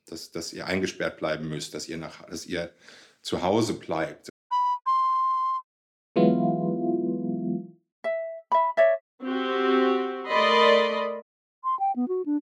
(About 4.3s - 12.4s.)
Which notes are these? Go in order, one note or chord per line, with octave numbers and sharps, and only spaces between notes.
B5
C6
E3 F#3 G#3 B3 E4 F4
E5
E5 B5
C#5 D5 E5
C4 F#4 G4
A3 A#4 D5 D#5 B5 C6
C6
G5
B3
F#4
D4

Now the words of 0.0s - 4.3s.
dass, dass ihr eingesperrt bleiben müsst, dass ihr, nach, dass ihr zu Hause bleibt.